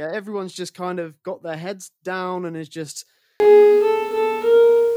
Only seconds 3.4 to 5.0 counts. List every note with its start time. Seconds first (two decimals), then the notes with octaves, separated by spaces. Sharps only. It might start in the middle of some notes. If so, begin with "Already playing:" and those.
Already playing: G#4
3.82 A4
4.13 A4
4.44 A#4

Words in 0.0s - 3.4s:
Everyone's just kind of got their heads down and is just